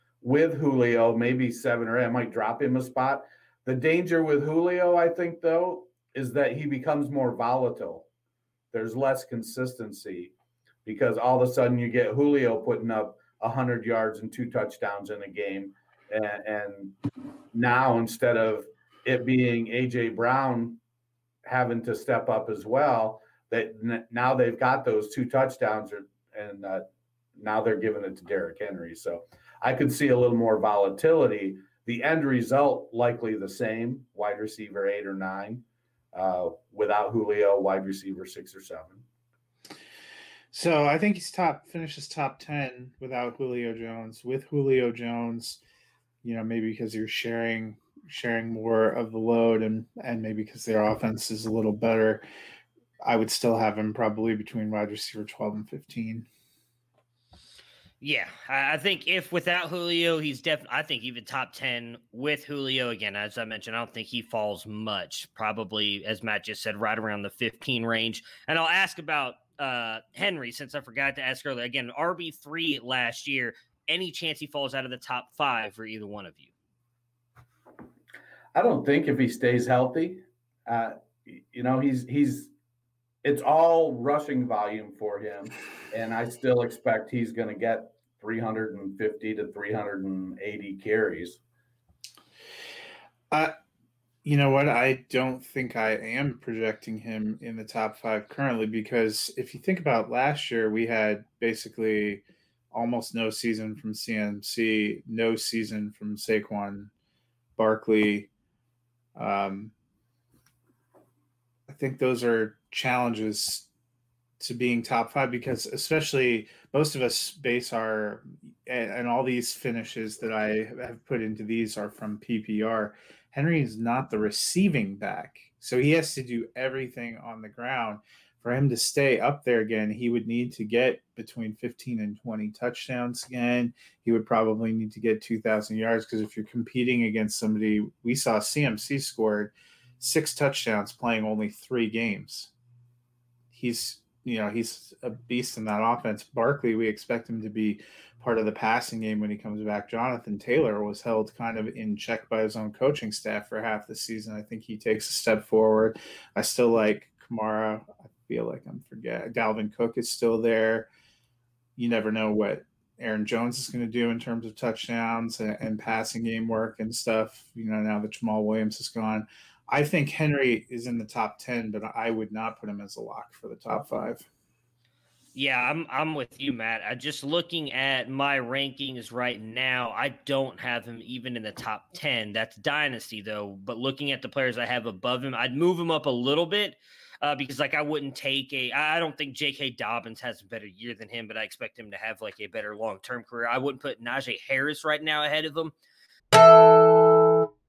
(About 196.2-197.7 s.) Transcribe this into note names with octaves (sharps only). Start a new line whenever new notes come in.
E3 A4